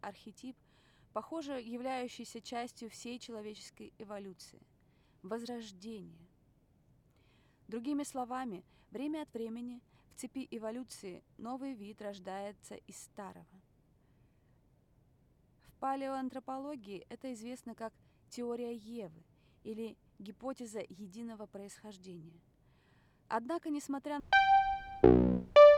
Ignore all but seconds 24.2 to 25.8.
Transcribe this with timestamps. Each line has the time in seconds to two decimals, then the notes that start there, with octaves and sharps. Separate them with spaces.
24.33 G5
25.03 B1
25.56 D5